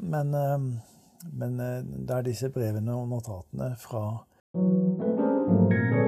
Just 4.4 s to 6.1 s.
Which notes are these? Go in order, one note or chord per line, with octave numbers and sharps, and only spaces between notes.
E3 F#3
G#3 A3 C4 B4
C#4 D4 G4 G#4 A#4 C5
G#2 F3 F#3 A3 A#3 D#4
A#2 C4 A#4 G#6 A#6 C#7
D3 G3 G#4 A4 B4 C#5